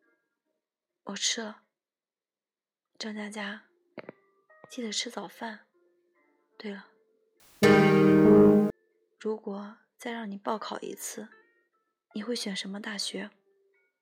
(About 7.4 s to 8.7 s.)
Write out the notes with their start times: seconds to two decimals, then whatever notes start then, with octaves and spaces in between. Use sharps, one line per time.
7.63 D#3 G3 G#3
8.25 G#3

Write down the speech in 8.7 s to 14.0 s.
如果再让你报考一次，你会选什么大学？